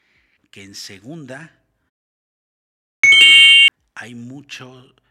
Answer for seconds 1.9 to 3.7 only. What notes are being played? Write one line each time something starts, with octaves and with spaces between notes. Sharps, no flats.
C#7
G7
F7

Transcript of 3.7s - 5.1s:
hay mucho